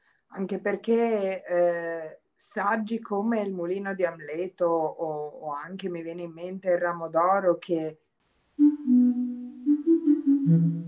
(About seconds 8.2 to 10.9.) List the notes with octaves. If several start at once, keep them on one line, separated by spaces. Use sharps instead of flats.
D4
B3
D4
E4
D4
C#4
E3